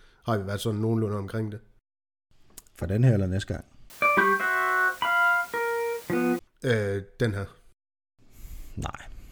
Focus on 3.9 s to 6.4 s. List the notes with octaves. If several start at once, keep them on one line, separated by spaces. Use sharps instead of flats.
D5
G3 G4 B5 C#6 G6
F#4 C5 E5
F5 B5
A#4
F3 B3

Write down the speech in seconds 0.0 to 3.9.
har vi været sådan nogenlunde omkring det. For den her eller næste gang?